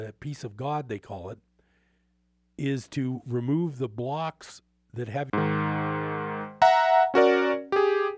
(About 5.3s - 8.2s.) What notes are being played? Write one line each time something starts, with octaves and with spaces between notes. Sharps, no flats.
G#2 D#3
E5 F#5 A#5
C#4 F#4 A#4 D5
G4 G#4